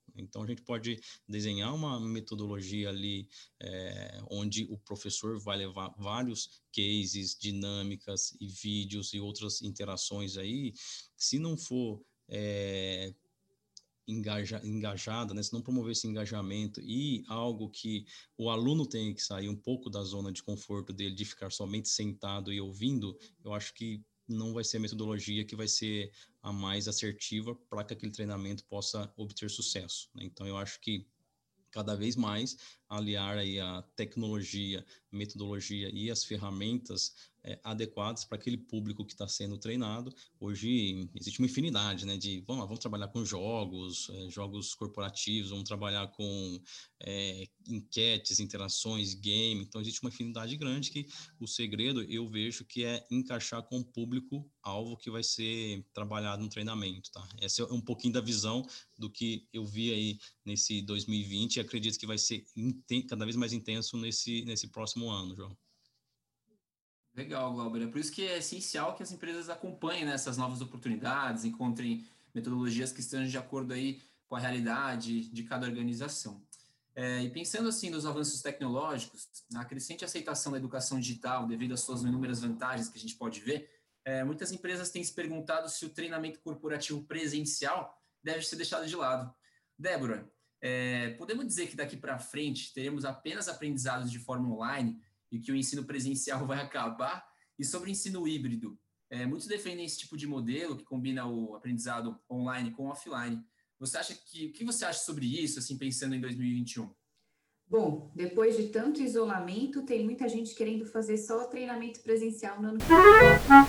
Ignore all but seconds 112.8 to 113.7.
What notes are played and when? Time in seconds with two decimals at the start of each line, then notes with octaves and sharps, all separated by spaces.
112.90 E4
112.97 F#4
113.04 G#4
113.12 A4
113.19 D2 C#3 E3 B4
113.50 C#4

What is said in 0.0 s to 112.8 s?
Então, a gente pode desenhar uma metodologia ali é, onde o professor vai levar vários cases, dinâmicas e vídeos e outras interações aí. Se não for é, engaja, engajada, né? se não promover esse engajamento e algo que o aluno tem que sair um pouco da zona de conforto dele, de ficar somente sentado e ouvindo, eu acho que não vai ser a metodologia que vai ser a mais assertiva para que aquele treinamento possa obter sucesso. Né? Então, eu acho que cada vez mais aliar aí a tecnologia, metodologia e as ferramentas é, adequadas para aquele público que está sendo treinado. Hoje existe uma infinidade, né? De vamos, vamos trabalhar com jogos, é, jogos corporativos, vamos trabalhar com é, enquetes, interações, game. Então existe uma infinidade grande que o segredo eu vejo que é encaixar com o público alvo que vai ser trabalhado no treinamento, tá? Essa é um pouquinho da visão do que eu vi aí nesse 2020 e acredito que vai ser cada vez mais intenso nesse, nesse próximo ano, João. Legal, Glauber. É por isso que é essencial que as empresas acompanhem né, essas novas oportunidades, encontrem metodologias que estejam de acordo aí com a realidade de cada organização. É, e pensando assim nos avanços tecnológicos, a crescente aceitação da educação digital, devido às suas inúmeras vantagens que a gente pode ver, é, muitas empresas têm se perguntado se o treinamento corporativo presencial deve ser deixado de lado. Débora, é, podemos dizer que daqui para frente teremos apenas aprendizados de forma online e que o ensino presencial vai acabar? E sobre o ensino híbrido, é, muitos defendem esse tipo de modelo que combina o aprendizado online com offline. Você acha que o que você acha sobre isso, assim pensando em 2021? Bom, depois de tanto isolamento, tem muita gente querendo fazer só treinamento presencial no ano